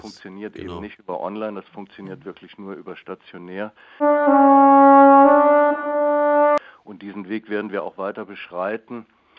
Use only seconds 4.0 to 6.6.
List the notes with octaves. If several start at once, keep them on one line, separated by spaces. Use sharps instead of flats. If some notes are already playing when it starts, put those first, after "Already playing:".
Already playing: D4
C#4
D4
D4